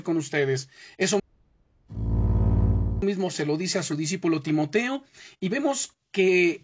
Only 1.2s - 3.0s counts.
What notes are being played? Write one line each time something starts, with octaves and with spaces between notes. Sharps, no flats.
A1 F#2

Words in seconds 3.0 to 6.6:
mismo se lo dice a su discípulo Timoteo y vemos que